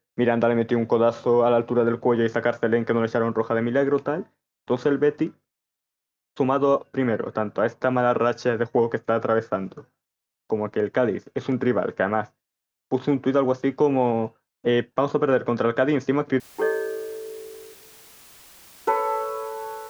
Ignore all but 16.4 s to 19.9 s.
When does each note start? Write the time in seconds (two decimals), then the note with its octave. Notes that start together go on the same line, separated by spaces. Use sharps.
16.58 E4 G4 A4 C#5 D#5
18.87 A4 B4 C#5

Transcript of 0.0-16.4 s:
Miranda le metió un codazo a la altura del cuello y sacársele que no le echaron roja de milagro, tal. Entonces el Betis, sumado primero tanto a esta mala racha de juego que está atravesando, como que el Cádiz es un rival que además puso un tuit algo así como eh, vamos a perder contra el Cádiz, encima Chris